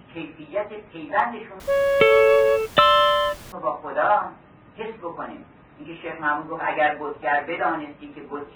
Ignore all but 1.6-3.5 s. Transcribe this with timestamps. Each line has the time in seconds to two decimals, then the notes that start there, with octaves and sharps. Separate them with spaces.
1.67 C#5
2.01 A4
2.78 D5 C6 E6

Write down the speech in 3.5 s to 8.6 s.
رو با خدا حس بکنیم. اینکه شیخ محمود گفت اگر بودگر بدانستی که بود